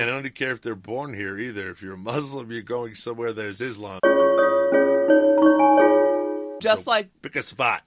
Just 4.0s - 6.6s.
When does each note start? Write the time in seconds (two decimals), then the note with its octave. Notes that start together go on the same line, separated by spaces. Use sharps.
4.03 C#4 F4 G#4 C#5 C#6
4.20 C#6
4.38 F4 C#5 D#6
4.72 C#4 F4 G#4 C#5
5.08 D#4 C#5
5.38 A#5
5.42 D#4 C#5 C#6
5.59 G#5
5.77 F4 G#4 C#5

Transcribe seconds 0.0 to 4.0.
And I don't care if they're born here either. If you're a Muslim, you're going somewhere there's Islam.